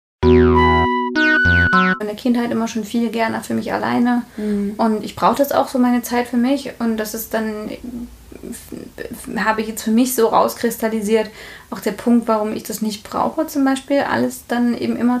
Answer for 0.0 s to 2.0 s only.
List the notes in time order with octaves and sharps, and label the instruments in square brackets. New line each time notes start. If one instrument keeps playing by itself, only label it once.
[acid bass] E2 [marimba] B3 F#4
[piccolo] B5
[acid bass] D#4 [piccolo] F#6
[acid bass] F2
[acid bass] F#3 [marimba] C6 E6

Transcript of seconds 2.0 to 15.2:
in der Kindheit immer schon viel gerne für mich alleine. Mhm. Und ich brauche das auch so meine Zeit für mich. Und das ist dann, habe ich jetzt für mich so rauskristallisiert, auch der Punkt, warum ich das nicht brauche, zum Beispiel, alles dann eben immer